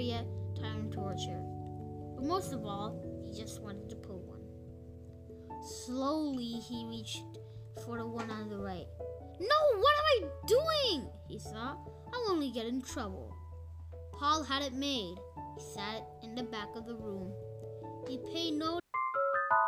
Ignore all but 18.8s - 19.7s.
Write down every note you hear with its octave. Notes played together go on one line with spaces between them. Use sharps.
C6 D6 C7
C#5 E6 F6
D#6 G6 A6
E5 A5 B5 C6 D#6 F#6